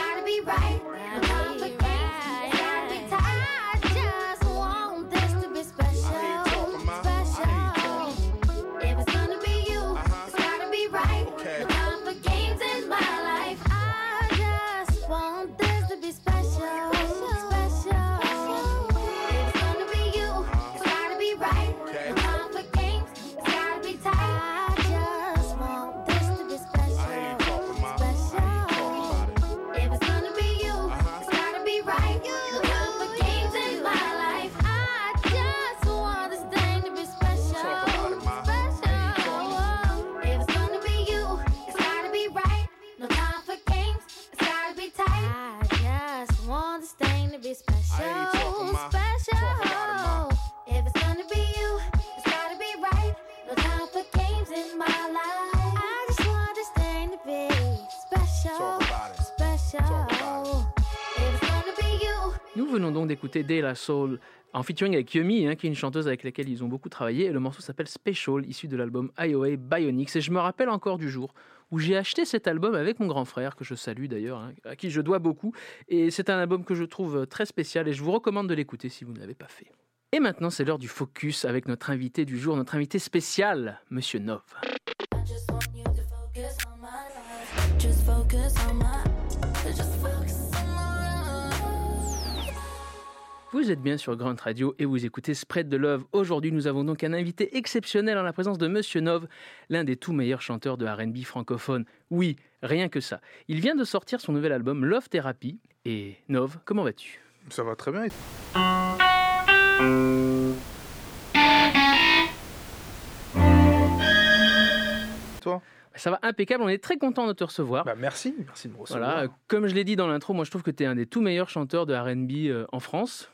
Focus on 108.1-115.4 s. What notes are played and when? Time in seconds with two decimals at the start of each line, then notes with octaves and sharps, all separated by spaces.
108.55 F#3
109.00 F#4
109.48 G4
109.79 C3
111.35 D#2 D4
111.75 C#4
111.93 E4 A#5
113.35 F2 D4
114.01 A3 D#5 G6 G#6 A#6